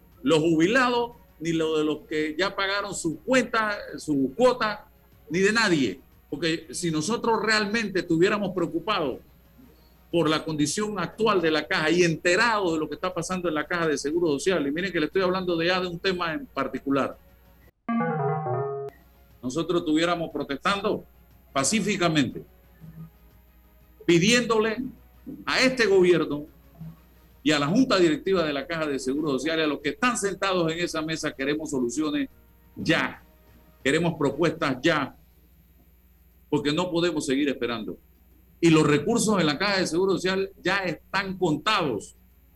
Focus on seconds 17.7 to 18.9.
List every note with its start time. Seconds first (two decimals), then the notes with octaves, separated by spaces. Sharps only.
17.89 A#3
18.00 E3
18.10 D#3
18.19 C#3
18.28 D#3
18.46 B2
18.54 C#3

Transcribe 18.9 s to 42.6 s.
Nosotros estuviéramos protestando pacíficamente, pidiéndole a este gobierno y a la junta directiva de la caja de seguro social, a los que están sentados en esa mesa, queremos soluciones ya, queremos propuestas ya, porque no podemos seguir esperando y los recursos en la caja de seguro social ya están contados.